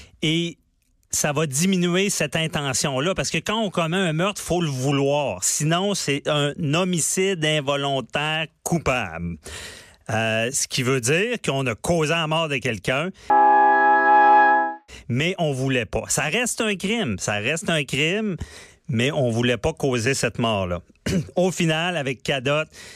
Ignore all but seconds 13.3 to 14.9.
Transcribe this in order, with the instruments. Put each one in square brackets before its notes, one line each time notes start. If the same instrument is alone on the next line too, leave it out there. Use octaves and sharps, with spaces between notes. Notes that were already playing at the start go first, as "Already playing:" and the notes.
Already playing: [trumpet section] C4 E4 G4 G#5